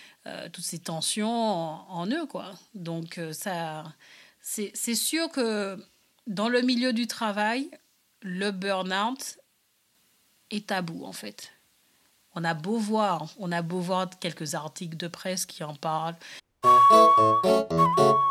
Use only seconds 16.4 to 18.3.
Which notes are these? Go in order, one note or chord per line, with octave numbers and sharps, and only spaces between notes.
B2 C#6
A3 E4 B4
A2
F#3 A3 C#4
E2
C#6
B5
C#3 A3 F#4 C#6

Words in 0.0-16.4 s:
toutes ces tensions en, en, eux, quoi. Donc, ça, c'est sûr que dans le milieu du travail, le burn-out est tabou en fait. On a beau voir, on a beau voir quelques articles de presse qui en parlent,